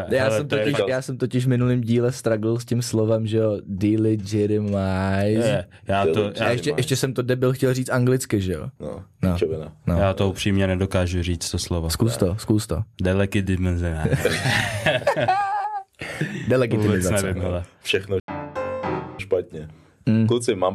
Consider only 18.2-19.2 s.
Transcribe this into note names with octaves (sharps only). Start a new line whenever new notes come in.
F2 D3
F#1 C5
F2 C3 D#3 F#3